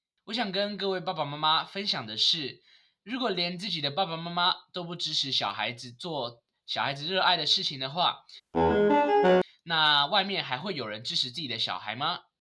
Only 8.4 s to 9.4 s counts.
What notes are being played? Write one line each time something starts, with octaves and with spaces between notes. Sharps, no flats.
E2
G#3
D4
G#4
F#3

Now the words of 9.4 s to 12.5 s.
那外面还会有人支持自己的小孩吗？